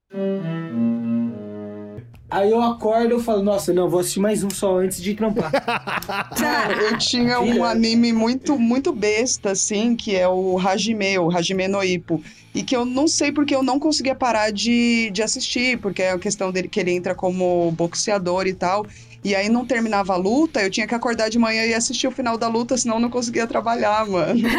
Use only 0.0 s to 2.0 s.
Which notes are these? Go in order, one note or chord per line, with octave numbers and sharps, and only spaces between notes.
G3
E3
A#2
A#2
G#2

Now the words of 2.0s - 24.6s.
Aí eu acordo e falo, nossa, não, vou assistir mais um só antes de trampar. Cara, eu tinha um anime muito, muito besta, assim, que é o Hajime, o Hajime no Ippo. E que eu não sei porque eu não conseguia parar de, de assistir, porque é a questão dele que ele entra como boxeador e tal. E aí não terminava a luta, eu tinha que acordar de manhã e assistir o final da luta, senão eu não conseguia trabalhar, mano.